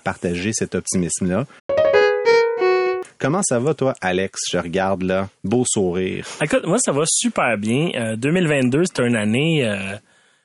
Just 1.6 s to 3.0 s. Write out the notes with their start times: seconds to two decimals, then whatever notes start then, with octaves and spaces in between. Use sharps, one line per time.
1.69 C#5
1.77 D#5
1.85 C#5
1.94 G#4 B4
2.26 A#4
2.59 F#4